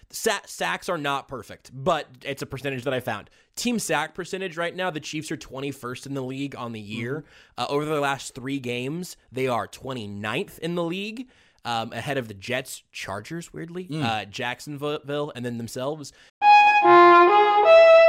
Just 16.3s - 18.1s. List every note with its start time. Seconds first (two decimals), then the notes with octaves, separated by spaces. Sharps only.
16.43 G#5
16.84 F4
17.30 G#4
17.66 E5